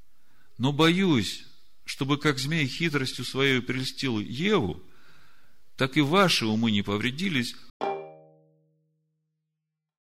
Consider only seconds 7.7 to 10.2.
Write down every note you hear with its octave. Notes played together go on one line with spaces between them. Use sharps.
D#3 G4 C#5